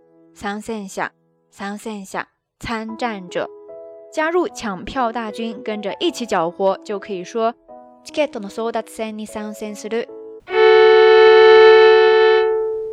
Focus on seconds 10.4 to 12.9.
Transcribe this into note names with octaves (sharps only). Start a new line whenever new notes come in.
F#4 A4